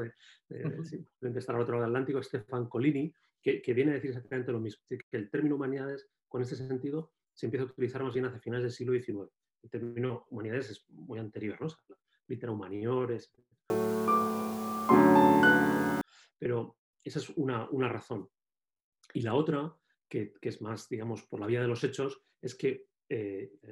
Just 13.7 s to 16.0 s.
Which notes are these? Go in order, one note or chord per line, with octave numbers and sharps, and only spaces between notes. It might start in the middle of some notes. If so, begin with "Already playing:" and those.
Already playing: A2 F#3 A3
D6
F#2 D3 F#3 A3 C6
A5
F#6